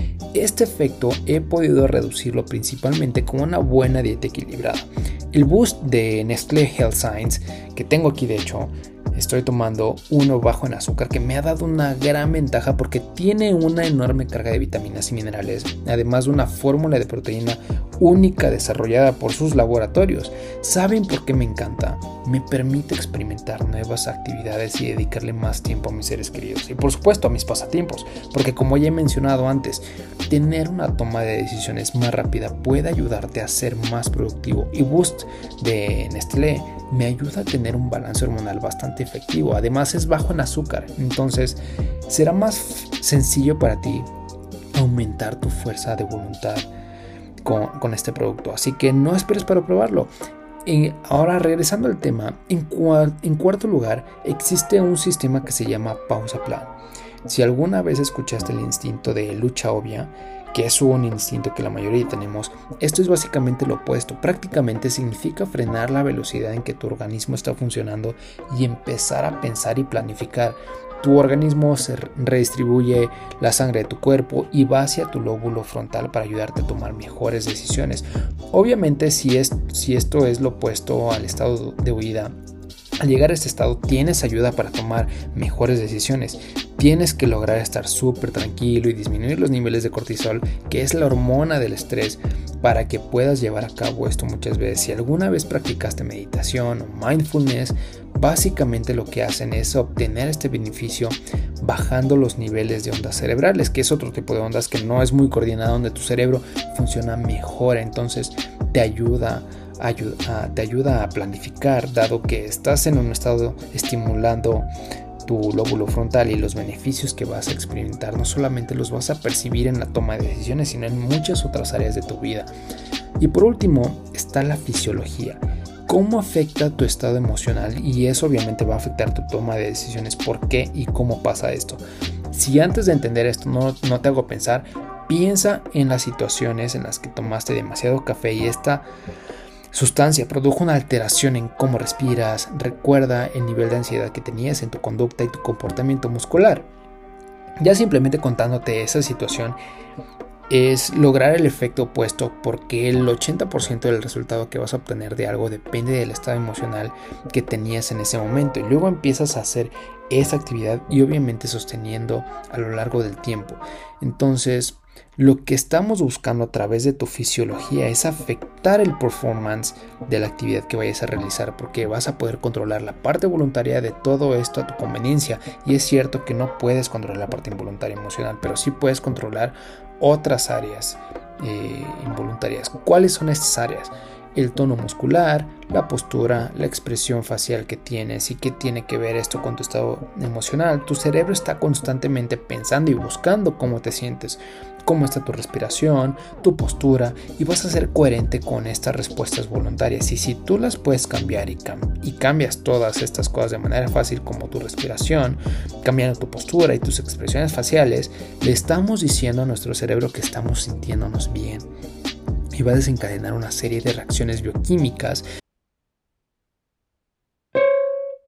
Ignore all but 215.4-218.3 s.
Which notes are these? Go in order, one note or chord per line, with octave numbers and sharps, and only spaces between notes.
C5 C#5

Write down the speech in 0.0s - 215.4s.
Este efecto he podido reducirlo principalmente con una buena dieta equilibrada. El boost de Nestlé Health Science, que tengo aquí de hecho, estoy tomando uno bajo en azúcar que me ha dado una gran ventaja porque tiene una enorme carga de vitaminas y minerales, además de una fórmula de proteína única desarrollada por sus laboratorios. ¿Saben por qué me encanta? Me permite experimentar nuevas actividades y dedicarle más tiempo a mis seres queridos y por supuesto a mis pasatiempos, porque como ya he mencionado antes, tener una toma de decisiones más rápida puede ayudarte a ser más productivo y Boost de Nestlé me ayuda a tener un balance hormonal bastante efectivo. Además es bajo en azúcar, entonces será más sencillo para ti aumentar tu fuerza de voluntad con, este producto. Así que no esperes para probarlo. Y ahora regresando al tema, en, cuarto lugar existe un sistema que se llama pausa plan. Si alguna vez escuchaste el instinto de lucha obvia, que es un instinto que la mayoría tenemos, esto es básicamente lo opuesto. Prácticamente significa frenar la velocidad en que tu organismo está funcionando y empezar a pensar y planificar. Tu organismo se redistribuye la sangre de tu cuerpo y va hacia tu lóbulo frontal para ayudarte a tomar mejores decisiones. Obviamente si, es, si esto es lo opuesto al estado de huida, al llegar a este estado tienes ayuda para tomar mejores decisiones. Tienes que lograr estar súper tranquilo y disminuir los niveles de cortisol, que es la hormona del estrés, para que puedas llevar a cabo esto muchas veces. Si alguna vez practicaste meditación o mindfulness, básicamente lo que hacen es obtener este beneficio bajando los niveles de ondas cerebrales, que es otro tipo de ondas que no es muy coordinado, donde tu cerebro funciona mejor, entonces te ayuda te ayuda a planificar, dado que estás en un estado estimulando tu lóbulo frontal y los beneficios que vas a experimentar no solamente los vas a percibir en la toma de decisiones, sino en muchas otras áreas de tu vida. Y por último está la fisiología. ¿Cómo afecta tu estado emocional? Y eso obviamente va a afectar tu toma de decisiones. ¿Por qué y cómo pasa esto? Si antes de entender esto no, no te hago pensar, piensa en las situaciones en las que tomaste demasiado café y esta sustancia produjo una alteración en cómo respiras, recuerda el nivel de ansiedad que tenías en tu conducta y tu comportamiento muscular. Ya simplemente contándote esa situación es lograr el efecto opuesto porque el 80% del resultado que vas a obtener de algo depende del estado emocional que tenías en ese momento y luego empiezas a hacer esa actividad y obviamente sosteniendo a lo largo del tiempo. Entonces, lo que estamos buscando a través de tu fisiología es afectar el performance de la actividad que vayas a realizar porque vas a poder controlar la parte voluntaria de todo esto a tu conveniencia y es cierto que no puedes controlar la parte involuntaria emocional pero sí puedes controlar otras áreas eh, involuntarias. ¿Cuáles son estas áreas? el tono muscular, la postura, la expresión facial que tienes y qué tiene que ver esto con tu estado emocional. Tu cerebro está constantemente pensando y buscando cómo te sientes, cómo está tu respiración, tu postura y vas a ser coherente con estas respuestas voluntarias. Y si tú las puedes cambiar y, y cambias todas estas cosas de manera fácil como tu respiración, cambiando tu postura y tus expresiones faciales, le estamos diciendo a nuestro cerebro que estamos sintiéndonos bien y va a desencadenar una serie de reacciones bioquímicas